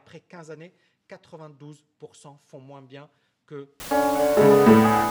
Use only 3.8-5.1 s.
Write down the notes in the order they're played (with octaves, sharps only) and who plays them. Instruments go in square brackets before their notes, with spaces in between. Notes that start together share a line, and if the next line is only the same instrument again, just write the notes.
[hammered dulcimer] D3 C#4
D3 F#5
[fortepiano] C#3 G#3 [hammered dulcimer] A4 B4
[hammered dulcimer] B3 A4 F#5
[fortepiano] A2 A3
[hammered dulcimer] G#4 F#5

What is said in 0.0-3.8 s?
après 15 années, 92% font moins bien que